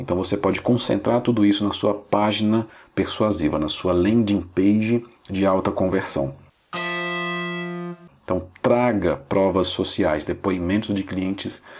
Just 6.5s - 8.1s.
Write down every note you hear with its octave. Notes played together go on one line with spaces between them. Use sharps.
F3 E5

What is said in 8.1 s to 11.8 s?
Então, traga provas sociais, depoimentos de clientes